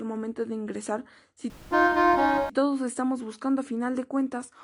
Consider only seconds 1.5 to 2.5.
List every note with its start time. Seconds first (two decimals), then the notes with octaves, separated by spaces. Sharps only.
1.72 D#4 F4
1.95 D#4 F4
2.17 C#4 D#4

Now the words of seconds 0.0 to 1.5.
momento de ingresar si